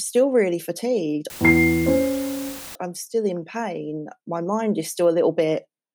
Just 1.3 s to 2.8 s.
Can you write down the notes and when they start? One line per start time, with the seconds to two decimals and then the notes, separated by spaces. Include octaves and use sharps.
1.41 E2 C7
1.86 C#4 C5